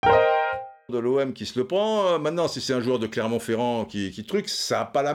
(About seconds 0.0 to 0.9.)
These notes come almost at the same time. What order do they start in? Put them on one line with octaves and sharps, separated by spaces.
G5 A#4 C5 D#5